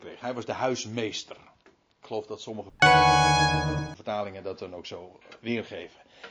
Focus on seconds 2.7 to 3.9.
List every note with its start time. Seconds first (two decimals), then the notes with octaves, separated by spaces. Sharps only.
2.82 D#2 D3 D#3 B4 C#5 F#5 G#5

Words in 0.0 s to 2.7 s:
kreeg. Hij was de huismeester. Ik geloof dat sommige